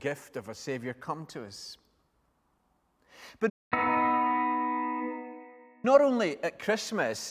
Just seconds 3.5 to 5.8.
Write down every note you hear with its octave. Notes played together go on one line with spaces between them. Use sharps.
B3 D#4 E6